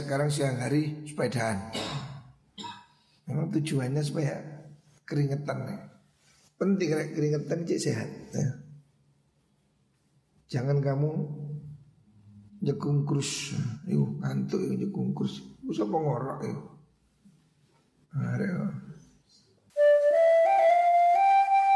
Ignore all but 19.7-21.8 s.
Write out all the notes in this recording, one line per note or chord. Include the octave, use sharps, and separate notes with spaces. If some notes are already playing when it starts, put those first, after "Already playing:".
D5
D5
E5
G5
E5
F5
F5
G5
G5